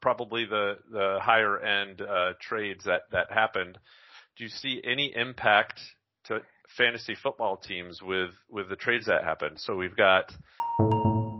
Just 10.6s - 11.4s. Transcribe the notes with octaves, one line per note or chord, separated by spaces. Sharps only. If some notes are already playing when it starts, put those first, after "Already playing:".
Already playing: A#5
A2
A#5
A2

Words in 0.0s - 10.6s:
probably the the higher end uh, trades that that happened. Do you see any impact to fantasy football teams with with the trades that happened? So we've got